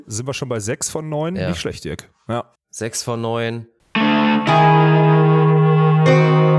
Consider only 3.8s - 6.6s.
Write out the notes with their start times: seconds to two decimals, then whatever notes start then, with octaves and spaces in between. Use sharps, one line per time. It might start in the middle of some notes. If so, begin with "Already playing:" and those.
3.96 A3 D4
4.47 D#3 E4 G#4
6.06 C4 F#4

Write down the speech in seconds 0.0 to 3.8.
Sind wir schon bei sechs von neun. Ja. Nicht schlecht, Dirk. Ja. Sechs von neun.